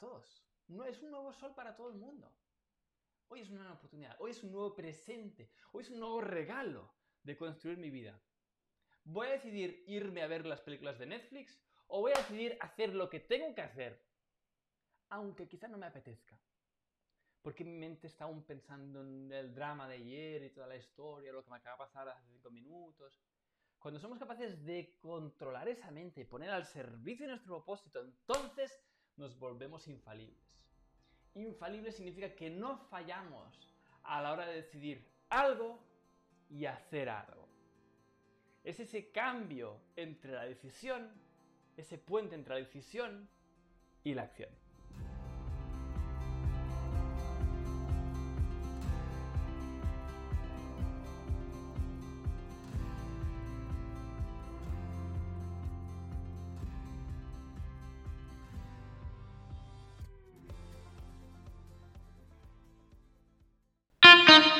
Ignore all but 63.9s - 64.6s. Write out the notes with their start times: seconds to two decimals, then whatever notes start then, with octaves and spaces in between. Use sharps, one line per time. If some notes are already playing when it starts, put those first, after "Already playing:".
64.04 F4
64.28 D#4